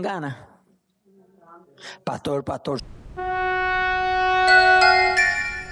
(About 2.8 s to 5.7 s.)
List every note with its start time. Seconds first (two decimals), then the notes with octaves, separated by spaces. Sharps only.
3.19 F#4
4.48 E5 F#6
4.81 F5 G#5 F6
5.17 A6 A#6 D7